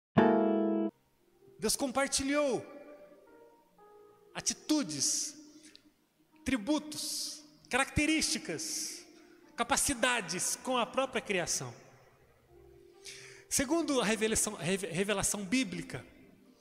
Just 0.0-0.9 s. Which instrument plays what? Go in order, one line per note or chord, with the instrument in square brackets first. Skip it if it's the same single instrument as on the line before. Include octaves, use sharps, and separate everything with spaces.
[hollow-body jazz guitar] G#3 A#3 E4 F#4 A4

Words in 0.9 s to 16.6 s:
Deus compartilhou atitudes, tributos, características, capacidades com a própria criação. Segundo a revelação, revelação bíblica,